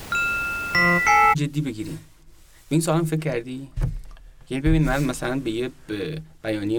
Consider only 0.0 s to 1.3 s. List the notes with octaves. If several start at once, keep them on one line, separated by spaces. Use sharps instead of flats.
F6 E7
F3 B6
A4 G#5 C7 C#7